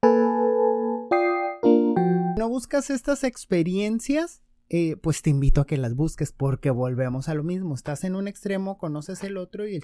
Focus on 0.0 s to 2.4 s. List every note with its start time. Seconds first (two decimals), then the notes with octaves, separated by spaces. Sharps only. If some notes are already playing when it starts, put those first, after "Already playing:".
0.03 A#3 A4 B4 G#5 A5
1.11 F4 D5 G5 D#6 C7
1.63 A#3 D4 F4 A#4
1.96 F3 F#4 G5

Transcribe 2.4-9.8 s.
no buscas estas experiencias, eh, pues te invito a que las busques porque volvemos a lo mismo. Estás en un extremo, conoces el otro y el